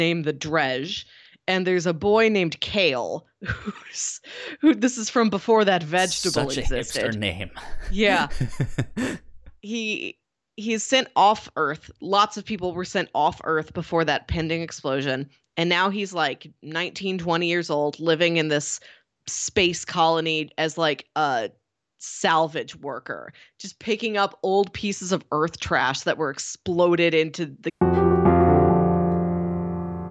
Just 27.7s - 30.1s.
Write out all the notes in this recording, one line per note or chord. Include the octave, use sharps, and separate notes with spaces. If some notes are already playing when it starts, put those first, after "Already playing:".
F2 F#4
G4
F3
F#4
F2 F4
F#4
D3
G4
F2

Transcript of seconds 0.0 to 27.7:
named the Drej. And there's a boy named Cale, who's who. This is from before that vegetable Such a hipster name. Yeah, he he's sent off Earth. Lots of people were sent off Earth before that pending explosion. And now he's like 19, 20 years old, living in this space colony as like a salvage worker, just picking up old pieces of Earth trash that were exploded into the